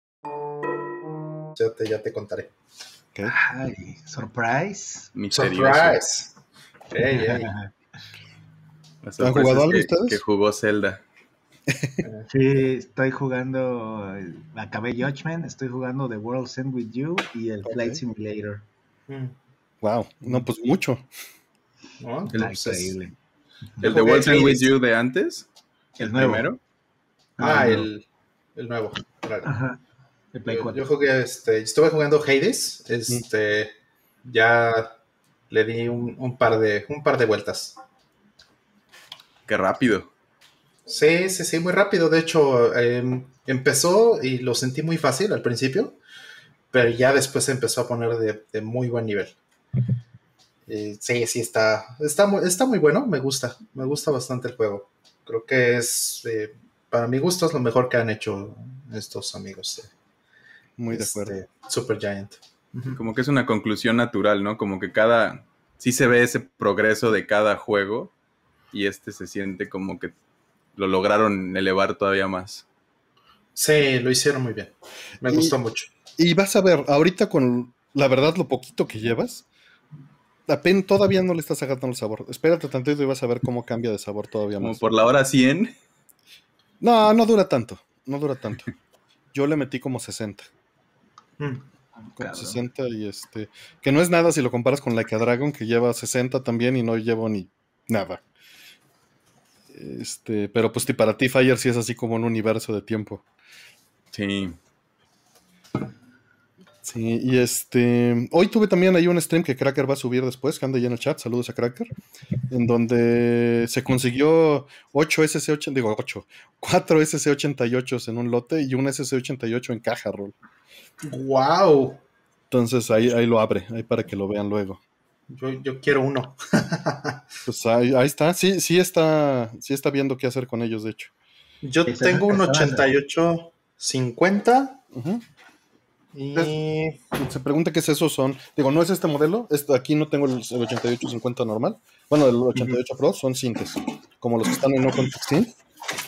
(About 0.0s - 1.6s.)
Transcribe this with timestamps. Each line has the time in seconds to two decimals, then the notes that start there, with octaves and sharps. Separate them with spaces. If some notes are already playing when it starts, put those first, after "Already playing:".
0.25 D3 A5
0.63 F4 A#4
1.02 D#3